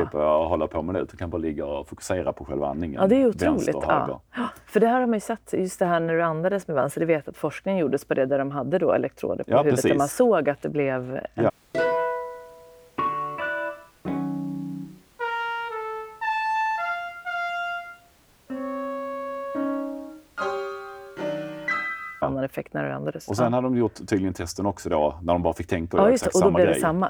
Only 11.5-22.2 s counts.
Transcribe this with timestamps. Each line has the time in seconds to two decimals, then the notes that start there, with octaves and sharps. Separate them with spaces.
11.75 B4 E5
12.98 D3 F#4 C#6
13.38 E4 D5 D6 F#6
14.05 D#3 F#3 G#3 C#4
15.20 A#4
15.70 A4
16.22 A5
16.78 F5
17.26 F5
18.50 C4 C#5
19.55 C#4 D#4
20.38 G4 C#5 C6 D#6 F6
21.17 D#3 F#3 D4
21.68 D#6 E6 G6 B6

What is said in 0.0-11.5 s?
slipper jag hålla på med det. Du kan bara ligga och fokusera på själva andningen. Ja, det är otroligt. Ja. För det här har man ju sett, just det här när du andades med vänster. Det vet att forskningen gjordes på det där de hade då elektroder på ja, huvudet. Där man såg att det blev en ja.